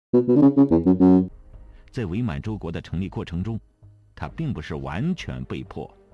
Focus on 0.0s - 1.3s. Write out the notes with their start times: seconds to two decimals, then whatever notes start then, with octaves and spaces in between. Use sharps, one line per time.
0.14 B2
0.28 B2
0.36 D3
0.42 C#3
0.57 C#3
0.71 E2
0.86 F#2
1.00 F#2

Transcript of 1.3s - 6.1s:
在伪满洲国的成立过程中，他并不是完全被迫，